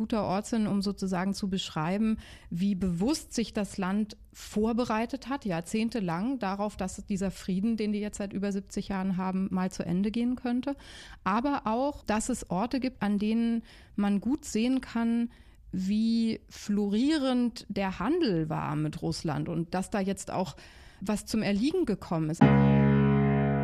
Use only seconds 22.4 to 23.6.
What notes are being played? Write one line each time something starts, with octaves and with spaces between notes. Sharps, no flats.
C#2 C#3 G#3